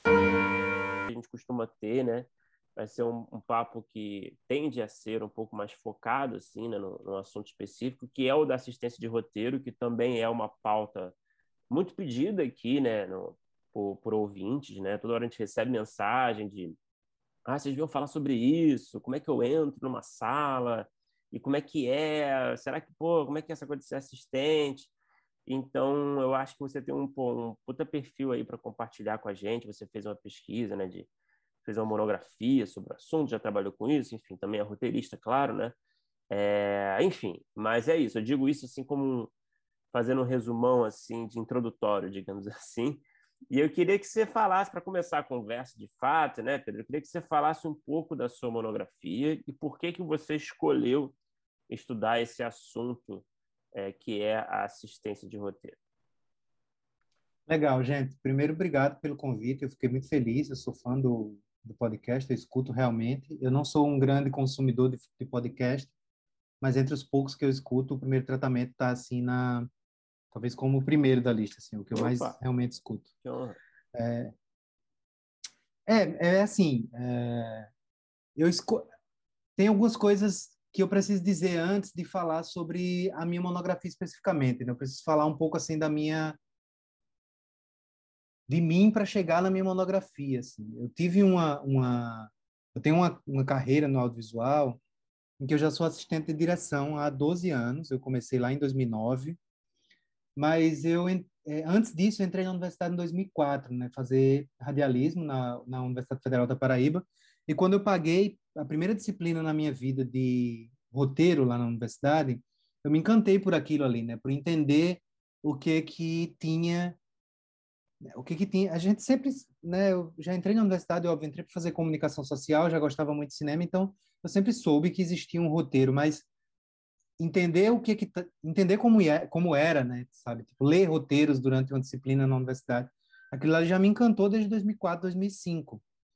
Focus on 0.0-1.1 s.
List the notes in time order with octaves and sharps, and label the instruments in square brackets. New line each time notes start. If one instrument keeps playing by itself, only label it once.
[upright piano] G2 A#4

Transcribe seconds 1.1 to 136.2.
a gente costuma ter, né? Vai ser um, um papo que tende a ser um pouco mais focado, assim, né? No, assunto específico, que é o da assistência de roteiro, que também é uma pauta muito pedida aqui, né? No, por, por ouvintes, né? Toda hora a gente recebe mensagem de ah, vocês viram falar sobre isso, como é que eu entro numa sala, e como é que é, será que, pô, como é que é essa coisa de ser assistente? Então, eu acho que você tem um, um puta perfil aí para compartilhar com a gente, você fez uma pesquisa, né, de, fez uma monografia sobre o assunto, já trabalhou com isso, enfim, também é roteirista, claro, né, é, enfim, mas é isso, eu digo isso assim como, fazendo um resumão, assim, de introdutório, digamos assim, e eu queria que você falasse, para começar a conversa de fato, né, Pedro? Eu queria que você falasse um pouco da sua monografia e por que, que você escolheu estudar esse assunto é, que é a assistência de roteiro. Legal, gente. Primeiro, obrigado pelo convite. Eu fiquei muito feliz. Eu sou fã do, do podcast, eu escuto realmente. Eu não sou um grande consumidor de, de podcast, mas entre os poucos que eu escuto, o primeiro tratamento está assim na talvez como o primeiro da lista, assim, o que eu Opa. mais realmente escuto. É, é, é assim, é, eu esco... tem algumas coisas que eu preciso dizer antes de falar sobre a minha monografia especificamente. Né? Eu preciso falar um pouco assim da minha de mim para chegar na minha monografia. Assim. Eu tive uma, uma eu tenho uma, uma carreira no audiovisual em que eu já sou assistente de direção há 12 anos. Eu comecei lá em 2009, mas eu é, antes disso eu entrei na universidade em 2004, né, fazer radialismo na, na Universidade Federal da Paraíba. E quando eu paguei a primeira disciplina na minha vida de roteiro lá na universidade, eu me encantei por aquilo ali, né, por entender o que que tinha o que que tinha, a gente sempre, né, eu já entrei na universidade, óbvio, entrei para fazer comunicação social, já gostava muito de cinema, então eu sempre soube que existia um roteiro, mas entender o que que entender como é, como era, né, sabe, tipo, ler roteiros durante uma disciplina na universidade. Aquilo lá já me encantou desde 2004, 2005.